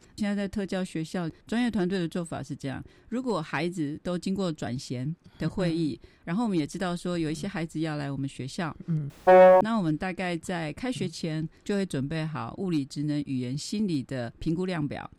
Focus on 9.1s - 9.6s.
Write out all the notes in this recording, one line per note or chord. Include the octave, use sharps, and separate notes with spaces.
F#3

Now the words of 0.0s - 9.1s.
现在在特教学校，专业团队的做法是这样：如果孩子都经过转衔的会议，然后我们也知道说有一些孩子要来我们学校，嗯。